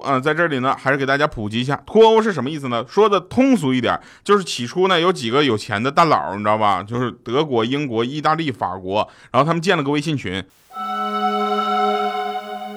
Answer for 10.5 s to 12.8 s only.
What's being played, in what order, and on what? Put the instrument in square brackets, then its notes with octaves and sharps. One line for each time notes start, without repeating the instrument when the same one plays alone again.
[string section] G#3 F#5 [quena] E6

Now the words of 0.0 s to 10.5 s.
嗯、在这里呢，还是给大家普及一下，脱欧是什么意思呢？说的通俗一点，就是起初呢，有几个有钱的大佬，你知道吧？就是德国、英国、意大利、法国，然后他们建了个微信群，